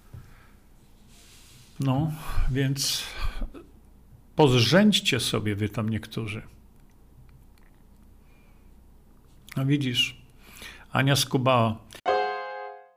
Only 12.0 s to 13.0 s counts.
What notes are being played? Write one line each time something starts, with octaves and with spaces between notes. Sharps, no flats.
G#4 C5 F5 F#5